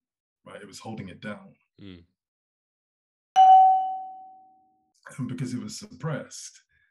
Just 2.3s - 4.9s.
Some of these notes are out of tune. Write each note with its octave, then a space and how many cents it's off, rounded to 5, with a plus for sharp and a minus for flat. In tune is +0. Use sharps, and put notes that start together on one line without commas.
F#5 +40